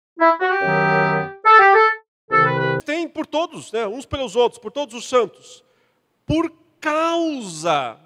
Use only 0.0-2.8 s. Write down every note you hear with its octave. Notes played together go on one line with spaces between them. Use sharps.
E4
F#4
G4
F#2 D#3 F#3 B3
A4
G4
A4
C2 C3 D#3 A4
B4
B4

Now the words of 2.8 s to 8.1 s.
têm por todos, né, uns pelos outros, por todos os santos, por causa.